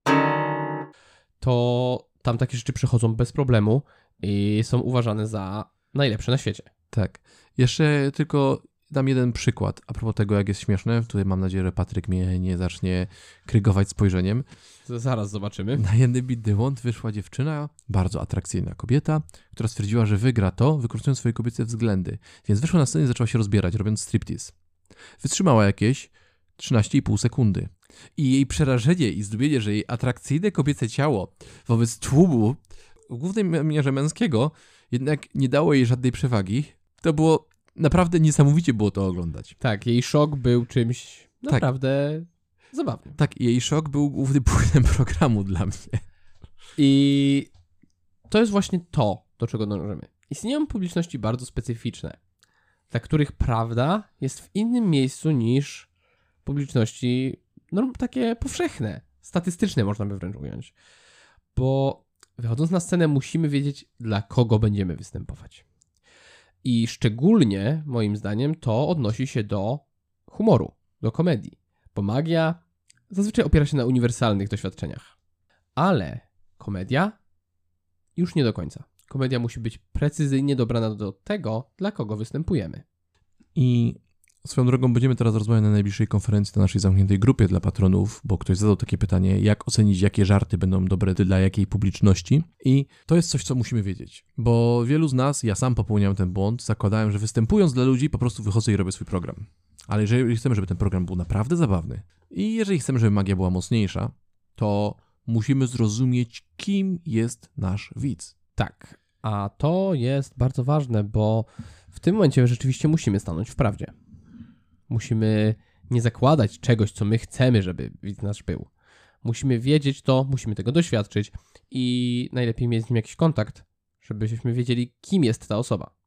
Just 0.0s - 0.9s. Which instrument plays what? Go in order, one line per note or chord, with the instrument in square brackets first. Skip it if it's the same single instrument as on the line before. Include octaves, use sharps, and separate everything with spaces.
[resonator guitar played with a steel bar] D3 D#3 F#3 C#4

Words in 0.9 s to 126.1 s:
to tam takie rzeczy przechodzą bez problemu i są uważane za najlepsze na świecie. Tak. Jeszcze tylko dam jeden przykład a propos tego, jak jest śmieszne. Tutaj mam nadzieję, że Patryk mnie nie zacznie krygować spojrzeniem. Zaraz zobaczymy. Na jedny Beat the Wand wyszła dziewczyna, bardzo atrakcyjna kobieta, która stwierdziła, że wygra to, wykorzystując swoje kobiece względy. Więc wyszła na scenę i zaczęła się rozbierać, robiąc striptease. Wytrzymała jakieś 13,5 sekundy. I jej przerażenie i zdumienie, że jej atrakcyjne kobiece ciało wobec tłumu, w głównej mierze męskiego, jednak nie dało jej żadnej przewagi, to było naprawdę niesamowicie było to oglądać. Tak, jej szok był czymś Tak. naprawdę zabawnym. Tak, jej szok był głównym płynem programu dla mnie. I to jest właśnie to, do czego dążymy. Istnieją publiczności bardzo specyficzne, dla których prawda jest w innym miejscu niż publiczności no, takie powszechne, statystyczne można by wręcz ująć. Bo wychodząc na scenę musimy wiedzieć, dla kogo będziemy występować. I szczególnie, moim zdaniem, to odnosi się do humoru, do komedii. Bo magia zazwyczaj opiera się na uniwersalnych doświadczeniach. Ale komedia już nie do końca. Komedia musi być precyzyjnie dobrana do tego, dla kogo występujemy. I swoją drogą będziemy teraz rozmawiać na najbliższej konferencji na naszej zamkniętej grupie dla patronów, bo ktoś zadał takie pytanie, jak ocenić, jakie żarty będą dobre dla jakiej publiczności. I to jest coś, co musimy wiedzieć, bo wielu z nas, ja sam popełniałem ten błąd, zakładałem, że występując dla ludzi, po prostu wychodzę i robię swój program. Ale jeżeli chcemy, żeby ten program był naprawdę zabawny i jeżeli chcemy, żeby magia była mocniejsza, to musimy zrozumieć, kim jest nasz widz. Tak, a to jest bardzo ważne, bo w tym momencie rzeczywiście musimy stanąć w prawdzie. Musimy nie zakładać czegoś, co my chcemy, żeby widz nasz był. Musimy wiedzieć to, musimy tego doświadczyć i najlepiej mieć z nim jakiś kontakt, żebyśmy wiedzieli, kim jest ta osoba.